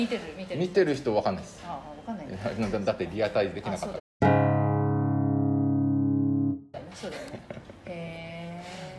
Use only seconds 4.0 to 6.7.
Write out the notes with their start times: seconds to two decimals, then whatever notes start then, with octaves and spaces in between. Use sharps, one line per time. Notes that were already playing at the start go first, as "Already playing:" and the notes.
4.22 G#2 C#3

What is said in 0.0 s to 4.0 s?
見てる見てる見てる人わかんないです。ああ分かんないね。だ だってリアタイできなかったから。